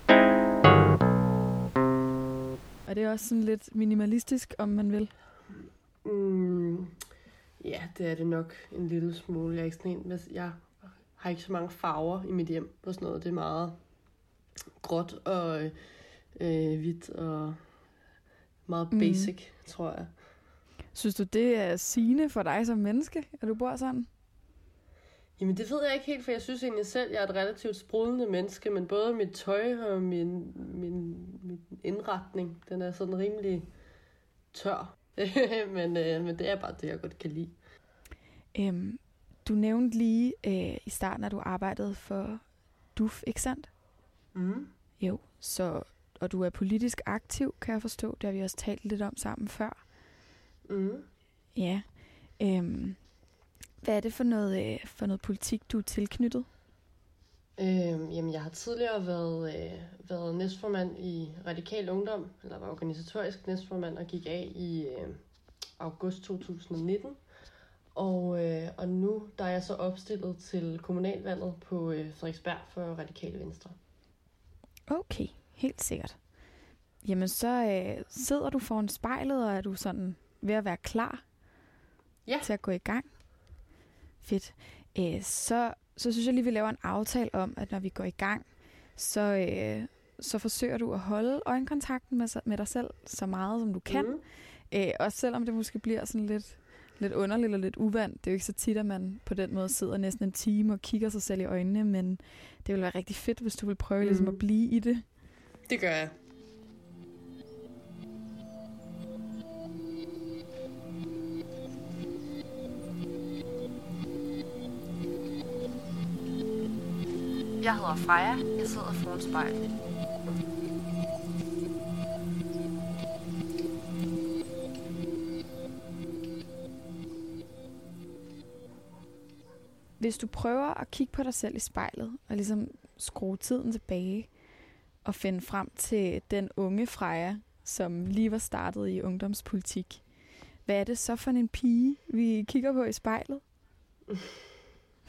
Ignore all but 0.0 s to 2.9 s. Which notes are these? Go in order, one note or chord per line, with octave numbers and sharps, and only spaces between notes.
G#3 C4 D#4 E4 G#5 A#5
G1 D#3 F#3 G#4 C#5 F#5
B1
C3